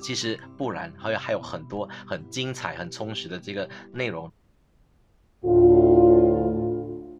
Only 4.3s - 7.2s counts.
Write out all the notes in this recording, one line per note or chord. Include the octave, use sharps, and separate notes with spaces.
D2 A2 F4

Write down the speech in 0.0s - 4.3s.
其实不然，还有还有很多很精彩、很充实的这个内容。